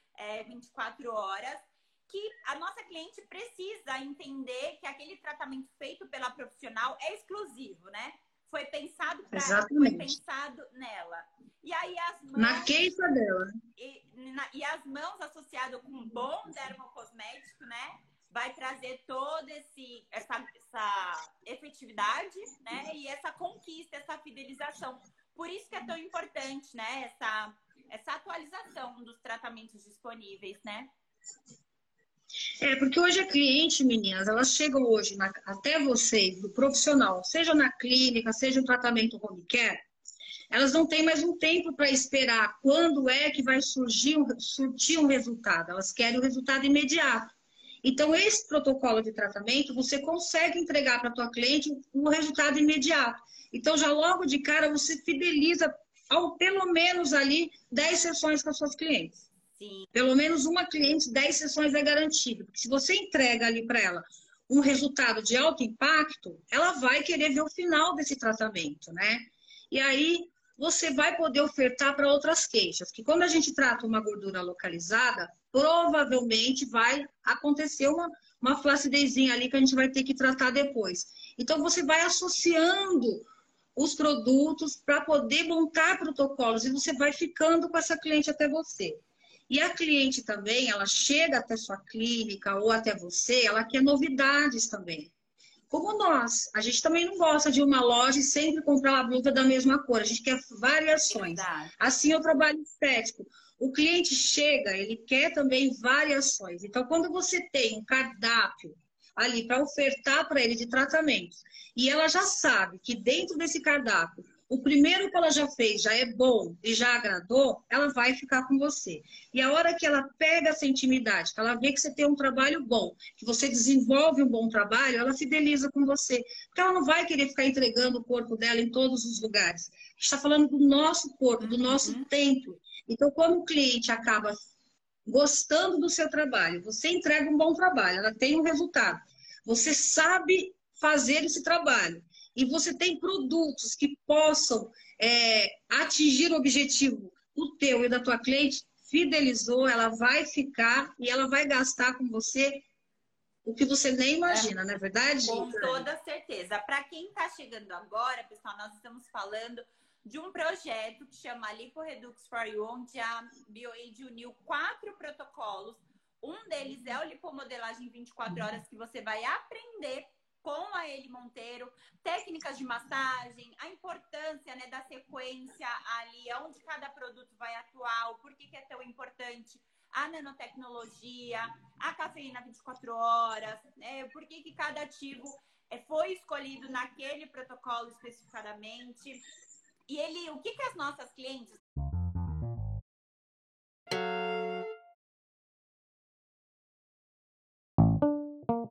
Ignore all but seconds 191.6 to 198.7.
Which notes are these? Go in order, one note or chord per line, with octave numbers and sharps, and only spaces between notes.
C#2
F2
F2
D#2
A#2
G#1
F#3 A4 F5
A1
D4
A#3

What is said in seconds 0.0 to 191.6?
é, 24 horas que a nossa cliente precisa entender que aquele tratamento feito pela profissional é exclusivo, né? Foi pensado para ela, foi pensado nela. E aí as mãos. Na queixa dela. E, na, e as mãos associadas com um bom dermocosmético, né? Vai trazer toda esse, essa, essa efetividade, né? E essa conquista, essa fidelização. Por isso que é tão importante, né? Essa, essa atualização dos tratamentos disponíveis, né? É, porque hoje a cliente, meninas, elas chegam hoje na, até vocês, do profissional, seja na clínica, seja no tratamento home care, elas não têm mais um tempo para esperar quando é que vai surgir um, surtir um resultado. Elas querem o resultado imediato. Então, esse protocolo de tratamento, você consegue entregar para a tua cliente um resultado imediato. Então, já logo de cara, você fideliza ao pelo menos ali 10 sessões com as suas clientes. Sim. Pelo menos uma cliente, 10 sessões é garantido. Porque se você entrega ali para ela um resultado de alto impacto, ela vai querer ver o final desse tratamento, né? E aí você vai poder ofertar para outras queixas. Que quando a gente trata uma gordura localizada, provavelmente vai acontecer uma, uma flacidezinha ali que a gente vai ter que tratar depois. Então você vai associando os produtos para poder montar protocolos e você vai ficando com essa cliente até você. E a cliente também, ela chega até sua clínica ou até você, ela quer novidades também. Como nós, a gente também não gosta de uma loja e sempre comprar uma blusa da mesma cor, a gente quer variações. Verdade. Assim é o trabalho estético. O cliente chega, ele quer também variações. Então, quando você tem um cardápio ali para ofertar para ele de tratamentos, e ela já sabe que dentro desse cardápio o primeiro que ela já fez já é bom e já agradou, ela vai ficar com você. E a hora que ela pega essa intimidade, que ela vê que você tem um trabalho bom, que você desenvolve um bom trabalho, ela fideliza com você. Porque ela não vai querer ficar entregando o corpo dela em todos os lugares. A gente está falando do nosso corpo, do nosso uhum. tempo. Então, quando o cliente acaba gostando do seu trabalho, você entrega um bom trabalho, ela tem um resultado. Você sabe fazer esse trabalho e você tem produtos que possam é, atingir o objetivo o teu e da tua cliente, fidelizou, ela vai ficar e ela vai gastar com você o que você nem imagina, é, não é verdade? Com toda certeza. Para quem está chegando agora, pessoal, nós estamos falando de um projeto que chama Lipo Redux for You, onde a BioAid uniu quatro protocolos. Um deles é o lipomodelagem 24 horas, que você vai aprender com a Eli Monteiro, técnicas de massagem, a importância né, da sequência ali, onde cada produto vai atuar, o porquê que é tão importante a nanotecnologia, a cafeína 24 horas, né, por que, que cada ativo é, foi escolhido naquele protocolo especificadamente. E ele, o que, que as nossas clientes,